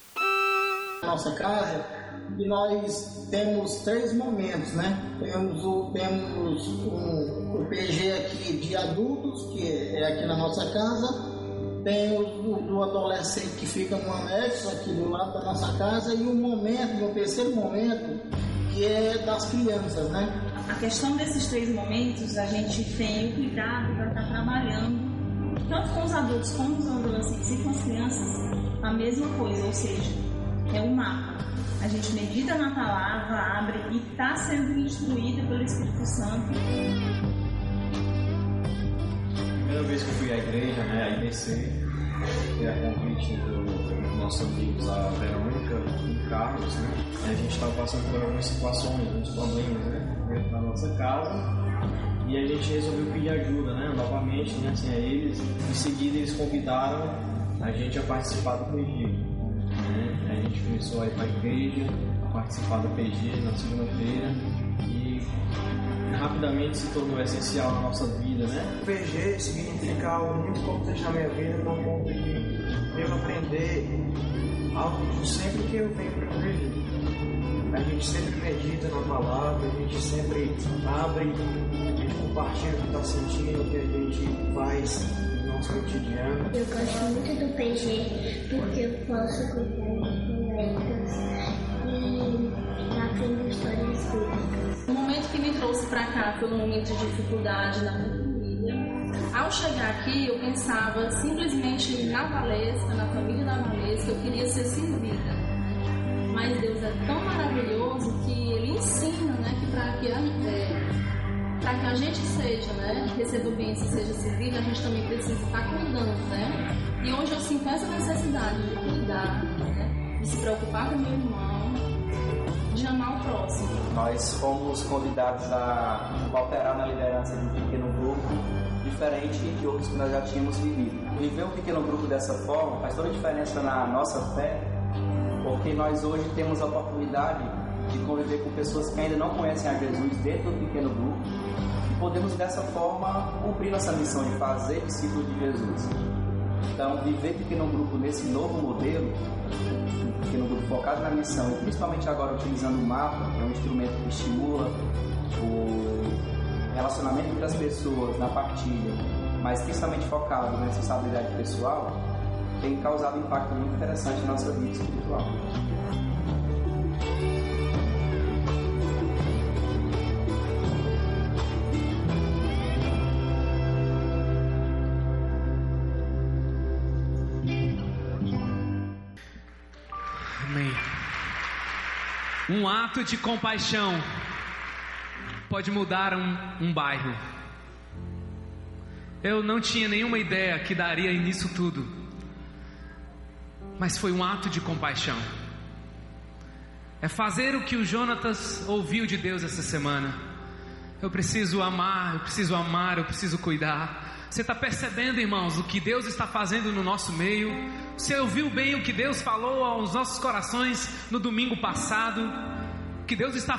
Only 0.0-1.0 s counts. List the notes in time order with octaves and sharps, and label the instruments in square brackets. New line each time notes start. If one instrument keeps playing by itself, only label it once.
[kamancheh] G4 E6